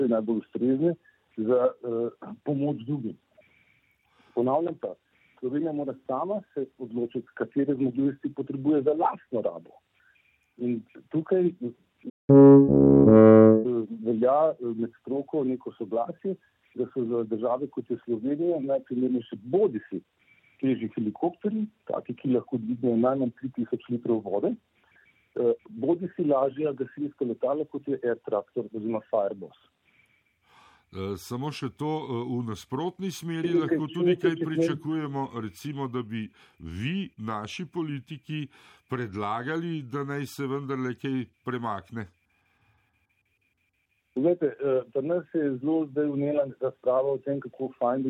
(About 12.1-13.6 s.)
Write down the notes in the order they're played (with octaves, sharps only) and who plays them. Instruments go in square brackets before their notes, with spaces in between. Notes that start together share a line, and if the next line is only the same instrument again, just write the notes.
[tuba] C#3
C#2
A2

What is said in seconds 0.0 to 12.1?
in najbolj ustrezne za uh, pomoč drugim. Ponavljam pa, Slovenija mora sama se odločiti, katere zmogljivosti potrebuje za lastno rabo. In tukaj uh,